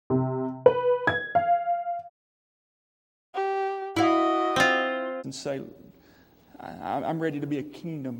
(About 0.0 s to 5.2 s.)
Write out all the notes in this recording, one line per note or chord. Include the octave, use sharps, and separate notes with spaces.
C3
B4
G#6
F5
G4
E4 F#4 D#5 F5
C4 F4